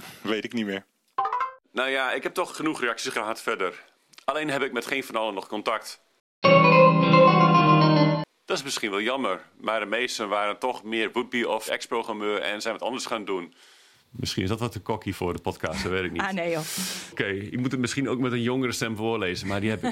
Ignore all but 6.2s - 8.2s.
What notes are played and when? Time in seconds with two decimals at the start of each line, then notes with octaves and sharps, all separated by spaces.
6.44 C#2 C#3 E3 G3 C#5
6.64 B4
6.72 C5
6.99 C#2 C#3 E3 G3
7.13 C5
7.27 F#4
7.40 F4
7.55 D#2 D#3 G3 F4
7.69 F4
7.81 D#4
7.96 D4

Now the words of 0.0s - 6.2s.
weet ik niet meer. Nou ja, ik heb toch genoeg reacties gehad verder. Alleen heb ik met geen van allen nog contact.